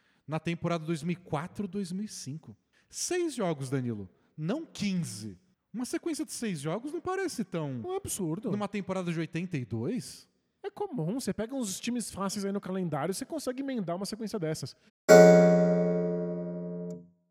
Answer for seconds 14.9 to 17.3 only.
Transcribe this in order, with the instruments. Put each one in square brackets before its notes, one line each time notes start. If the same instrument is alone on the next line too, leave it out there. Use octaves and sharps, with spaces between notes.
[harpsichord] F2 G#3 C#4 F#5